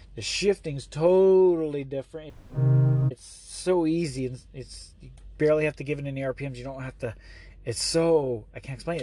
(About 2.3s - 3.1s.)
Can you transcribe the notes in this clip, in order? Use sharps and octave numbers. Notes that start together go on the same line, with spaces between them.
C3 D#3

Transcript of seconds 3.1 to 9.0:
It's so easy. It's, it's you barely have to give it any RPMs. You don't have to. It's so I can't explain it.